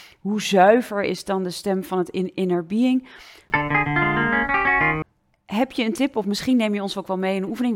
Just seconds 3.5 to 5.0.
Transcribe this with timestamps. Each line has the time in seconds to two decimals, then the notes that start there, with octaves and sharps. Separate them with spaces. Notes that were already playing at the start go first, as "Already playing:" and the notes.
3.54 D3 A4
3.70 D3 G#4
3.86 D3
3.96 F4
4.02 G#3
4.17 A#3
4.33 C#4
4.49 C#4
4.54 G4
4.65 C#4 F#4
4.81 D#3 F4